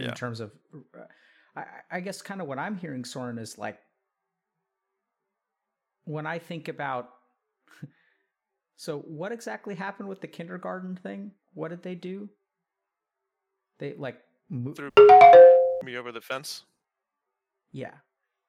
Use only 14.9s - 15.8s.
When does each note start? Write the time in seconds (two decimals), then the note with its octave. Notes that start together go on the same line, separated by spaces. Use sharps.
14.97 G#4
15.09 F#5
15.21 F5
15.33 C5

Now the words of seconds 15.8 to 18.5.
me over the fence. Yeah